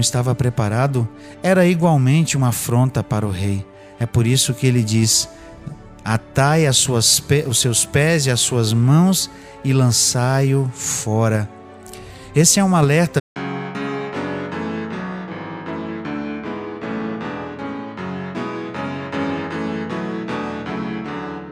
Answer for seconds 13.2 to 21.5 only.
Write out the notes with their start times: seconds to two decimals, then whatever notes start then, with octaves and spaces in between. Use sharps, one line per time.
13.36 C#2 C#3 F#3
13.75 C#2 C#3 G#3
14.13 F#2 C#3 F#3 B3 D4
14.52 F#2 E3 A3
14.90 B1 B2 F#3
15.28 G#1 G#2 E3
15.66 F#2 E3 A3 E4
16.05 D2 D3 A3 D4
16.43 G#2 G#3 B3 E4
16.81 B1 A2 E3 A3 C#4
17.21 E2 B2 G#3 D4
17.59 A2 G#3 C#4
17.97 F#2 C#3 F#3
18.35 B2 G#3 B3 E4
18.74 F#2 C#3 G#3 C#4
19.12 G#1 F#2 E3 G#3 C#4
19.50 F#2 E3 A3
19.89 B2 F#3 A3 E4
20.28 E2 B2 A3 D4
20.66 D2 C#3 F#3 A3 E4
21.04 E2 D3 F#3